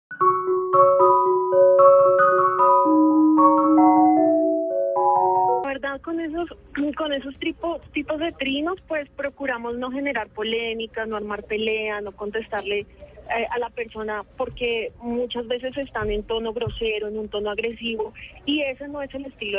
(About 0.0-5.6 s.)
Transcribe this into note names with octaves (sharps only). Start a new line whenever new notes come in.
F#6
F#4 C#6 E6
F#4
C#5 C#6 E6
F#4 B5 D#6
F#4
C#5
C#5 C#6 E6
C#6 E6
F#4
D#6 F#6
F#4
C#6 E6
C#5 B5 D#6
D#4
D#4
C#5 A#5 C#6
C#6 E6
D#4
F#5 A#5
D#4
F#5
F#4 E5
F#4
C#5
F#4 G#5 B5
F#5 A#5
F#4
F#5 A#5
B4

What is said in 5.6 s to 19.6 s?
verdad con esos con esos tipo- tipos de trinos pues procuramos no generar polémicas, no armar pelea, no contestarle a la persona porque muchas veces están en tono grosero, en un tono agresivo y ese no es el estilo